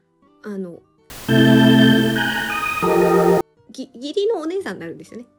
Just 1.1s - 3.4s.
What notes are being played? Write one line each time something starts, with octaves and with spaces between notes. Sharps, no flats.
C3 A3 E4 A5 G6
G#5 A#5 F#6 G6
D#6
F3 G4 A4 A#4 D#5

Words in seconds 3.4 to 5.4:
義理のお姉さんになるんですよね。